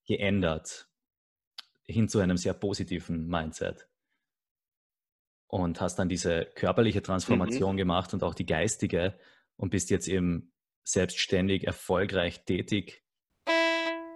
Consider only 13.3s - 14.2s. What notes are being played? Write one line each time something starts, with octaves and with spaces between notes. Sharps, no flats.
E4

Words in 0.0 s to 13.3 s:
Geändert hin zu einem sehr positiven Mindset. Und hast dann diese körperliche Transformation mhm. gemacht und auch die geistige und bist jetzt eben selbstständig, erfolgreich tätig